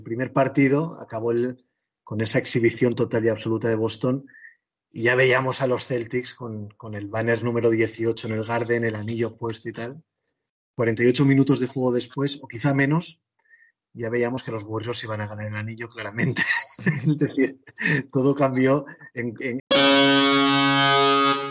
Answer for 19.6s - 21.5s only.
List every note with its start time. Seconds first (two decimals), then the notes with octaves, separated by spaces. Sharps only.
19.72 G#4 C#5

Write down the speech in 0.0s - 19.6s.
primer partido acabó con esa exhibición total y absoluta de Boston y ya veíamos a los Celtics con, el banner número 18 en el Garden, el anillo puesto y tal. 48 minutos de juego después, o quizá menos, ya veíamos que los Warriors iban a ganar el anillo claramente. es decir, todo cambió en, en-